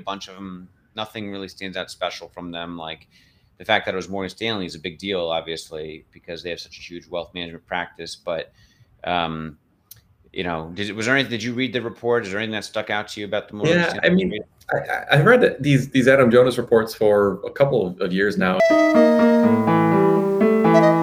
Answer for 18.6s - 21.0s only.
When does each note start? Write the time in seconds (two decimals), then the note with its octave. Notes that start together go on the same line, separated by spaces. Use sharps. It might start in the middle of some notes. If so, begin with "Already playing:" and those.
Already playing: E5
18.70 D#4
18.94 A#3 D#5
19.19 A#3
19.43 A2
19.67 E3
19.92 G3
20.16 G3
20.40 A3
20.64 E3
20.74 E5
20.82 D#5